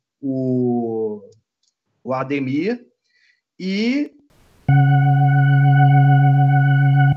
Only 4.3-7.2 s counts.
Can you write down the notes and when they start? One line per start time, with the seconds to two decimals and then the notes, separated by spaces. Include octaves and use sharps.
4.69 C#3 F#5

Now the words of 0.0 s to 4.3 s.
o, o Ademir e